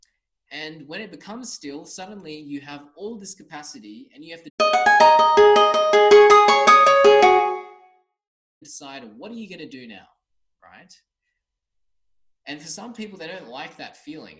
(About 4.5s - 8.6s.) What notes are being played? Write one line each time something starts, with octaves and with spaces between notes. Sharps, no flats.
D#5
F#5
G#5
D#5 A#5
D#5
G#4
D#5
D#5
G#4
G#4 C#6
G#4 D#6
C#5 C#6
C#5 D#6
C#5
G#4
F#4